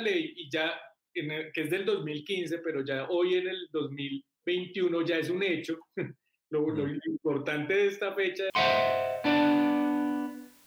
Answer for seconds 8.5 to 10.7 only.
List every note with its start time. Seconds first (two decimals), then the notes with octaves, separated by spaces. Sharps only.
8.55 C5 D#5 E5 F#5 C6
9.24 B3 D4 D5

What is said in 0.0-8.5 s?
ley, y ya, el, que es del 2015, pero ya hoy en el 2021 ya es un hecho, lo, lo, importante de esta fecha